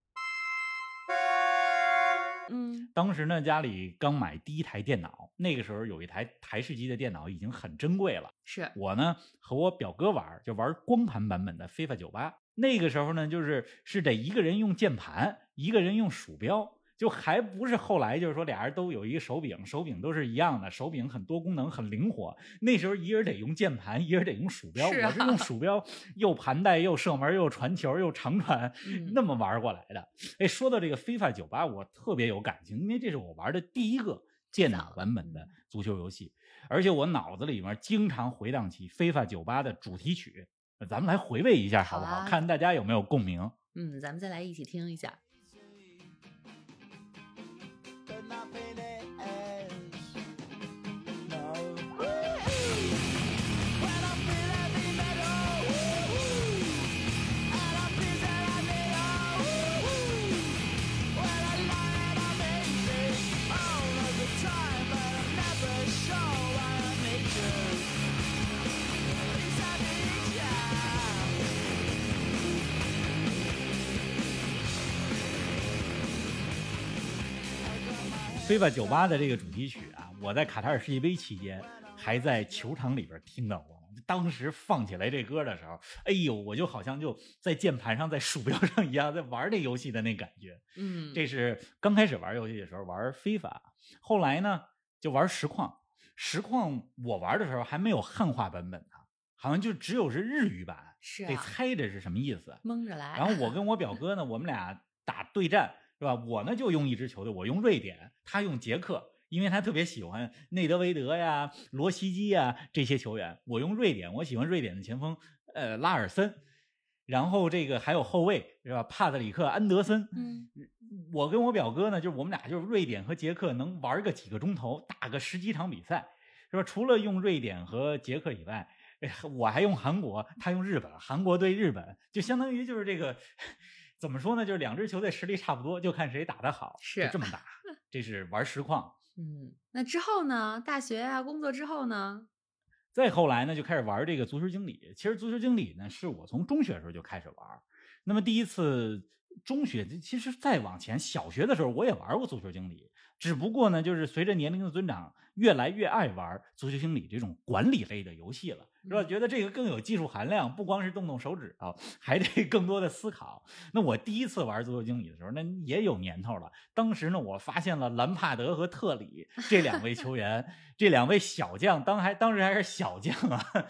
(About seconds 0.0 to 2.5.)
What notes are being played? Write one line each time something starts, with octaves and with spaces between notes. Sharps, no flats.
C6 E6
F4 F#4 C#5 F5